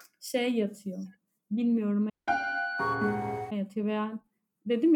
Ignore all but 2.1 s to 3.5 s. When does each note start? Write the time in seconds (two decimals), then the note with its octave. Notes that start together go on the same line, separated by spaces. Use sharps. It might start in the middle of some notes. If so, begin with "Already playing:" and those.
2.28 F5 G5 F#6
2.79 D#1 C#3 A#5 C#6
3.01 G#2 F#5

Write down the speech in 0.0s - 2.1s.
şey yatıyor. Bilmiyorum'a